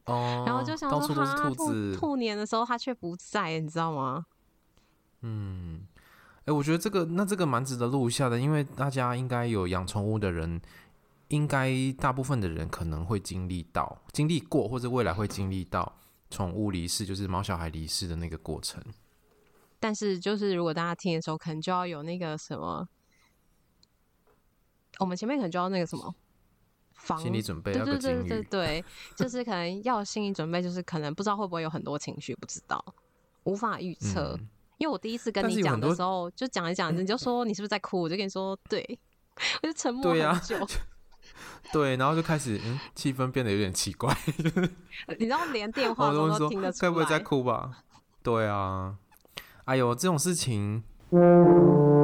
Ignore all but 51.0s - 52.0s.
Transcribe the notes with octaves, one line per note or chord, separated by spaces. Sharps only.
F3
D3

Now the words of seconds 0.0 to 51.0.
哦，然后就想说，兔子兔兔年的时候它却不在，你知道吗？嗯，哎、欸，我觉得这个那这个蛮值得录一下的，因为大家应该有养宠物的人，应该大部分的人可能会经历到、经历过，或者未来会经历到宠物离世，就是毛小孩离世的那个过程。但是，就是如果大家听的时候，可能就要有那个什么，我们前面可能就要那个什么防心理准备，对对对对对，就是可能要心理准备，就是可能不知道会不会有很多情绪，不知道，无法预测。嗯、因为我第一次跟你讲的时候，就讲一讲，你就说你是不是在哭，我就跟你说，对，我就沉默很久。对，然后就开始，嗯，气氛变得有点奇怪。你知道，连电话都都听得出来，该不会在哭吧？对啊。哎呦，这种事情